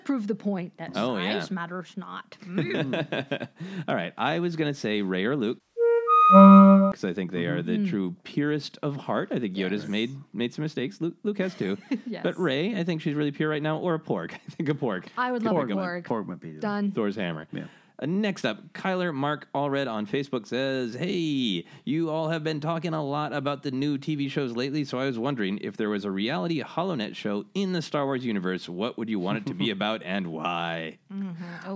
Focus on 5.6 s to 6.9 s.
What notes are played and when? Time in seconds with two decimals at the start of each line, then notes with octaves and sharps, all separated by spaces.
5.78 A#4
6.07 D#6
6.32 G3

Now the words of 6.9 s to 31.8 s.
because I think they are Mm-hmm. the true purest of heart. I think Yoda's made made some mistakes. Luke, Luke has too. Yes. But Rey, I think she's really pure right now. Or a porg. I think a porg. I would love Porg a might- Borg. Porg might be Done. Thor's hammer. Yeah. Uh, next up, Kyler Mark Allred on Facebook says, Hey, you all have been talking a lot about the new TV shows lately, so I was wondering if there was a reality HoloNet show in the Star Wars universe, what would you want it to be about and why? Oh,